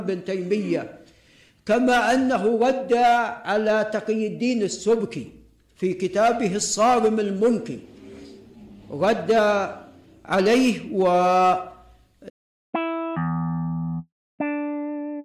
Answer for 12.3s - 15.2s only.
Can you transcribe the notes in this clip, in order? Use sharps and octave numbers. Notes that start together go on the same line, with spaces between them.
E4
E2
D4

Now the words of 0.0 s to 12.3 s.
بن تيمية. كما أنه رد على تقي الدين السبكي في كتابه الصارم المنكر رد عليه